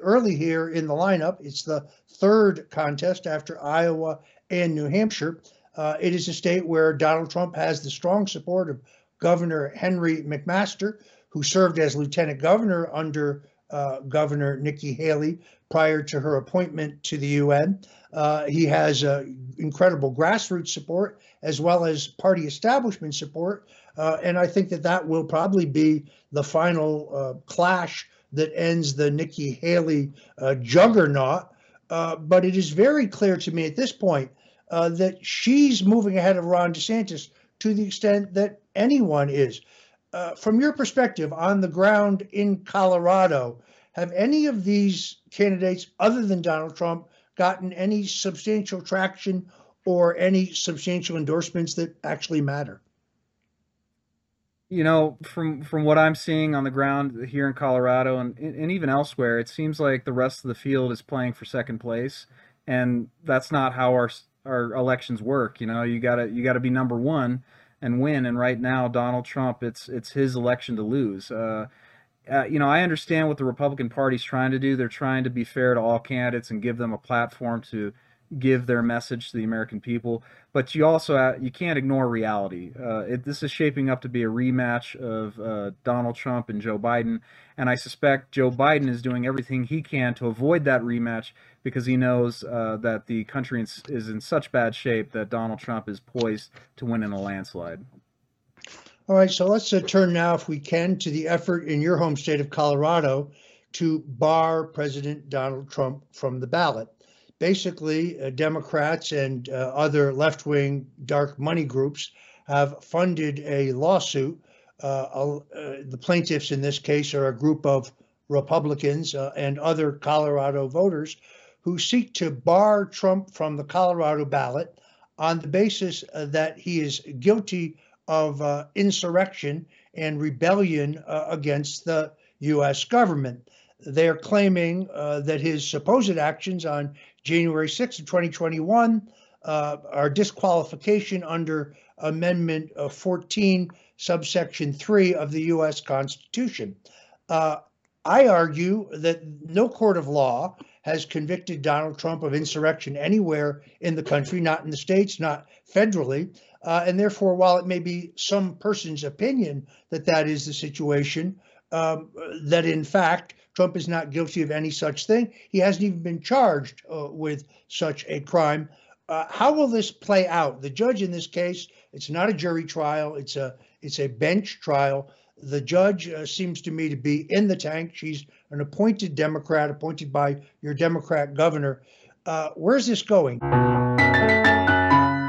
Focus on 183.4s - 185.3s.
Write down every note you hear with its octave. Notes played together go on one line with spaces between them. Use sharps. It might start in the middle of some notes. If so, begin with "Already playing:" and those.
Already playing: C#2
B2
B2
F#2 B6
A6
A3
B6
F#2 A6
F#2 F#6
C#3 B5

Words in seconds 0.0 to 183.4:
early here in the lineup. It's the third contest after Iowa and New Hampshire. Uh, it is a state where Donald Trump has the strong support of Governor Henry McMaster, who served as lieutenant governor under uh, Governor Nikki Haley prior to her appointment to the UN. Uh, he has uh, incredible grassroots support as well as party establishment support. Uh, and I think that that will probably be the final uh, clash that ends the Nikki Haley uh, juggernaut. but it is very clear to me at this point that she's moving ahead of Ron DeSantis to the extent that anyone is. Uh, from your perspective on the ground in Colorado, have any of these candidates, other than Donald Trump, gotten any substantial traction or any substantial endorsements that actually matter? You know, from from what I'm seeing on the ground here in Colorado and and even elsewhere, it seems like the rest of the field is playing for second place, and that's not how our our elections work. You know, you gotta you gotta be number one and win. And right now, Donald Trump, it's it's his election to lose. Uh, uh, you know, I understand what the Republican Party's trying to do. They're trying to be fair to all candidates and give them a platform to give their message to the American people. But you also uh, you can't ignore reality. Uh, it, this is shaping up to be a rematch of uh, Donald Trump and Joe Biden, and I suspect Joe Biden is doing everything he can to avoid that rematch because he knows uh, that the country is in such bad shape that Donald Trump is poised to win in a landslide. All right, so let's uh, turn now, if we can, to the effort in your home state of Colorado to bar President Donald Trump from the ballot basically, uh, Democrats and uh, other left wing dark money groups have funded a lawsuit. Uh, the plaintiffs in this case are a group of Republicans uh, and other Colorado voters who seek to bar Trump from the Colorado ballot on the basis uh, that he is guilty of uh, insurrection and rebellion against the U.S. government. They're claiming that his supposed actions on January 6th of 2021, uh, our disqualification under Amendment uh, 14, subsection 3 of the U.S. Constitution. Uh, I argue that no court of law has convicted Donald Trump of insurrection anywhere in the country, not in the states, not federally. Uh, and therefore, while it may be some person's opinion that that is the situation, um, that in fact Trump is not guilty of any such thing. He hasn't even been charged uh, with such a crime. Uh, how will this play out? The judge in this case, it's not a jury trial; it's a it's a bench trial. The judge uh, seems to me to be in the tank. She's an appointed Democrat, appointed by your Democrat governor. Uh, where's this going,